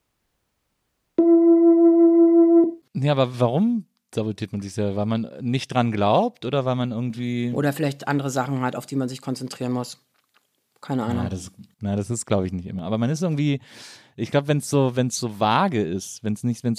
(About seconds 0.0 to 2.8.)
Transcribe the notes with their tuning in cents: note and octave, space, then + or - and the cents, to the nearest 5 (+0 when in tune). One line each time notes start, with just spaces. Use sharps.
E4 +30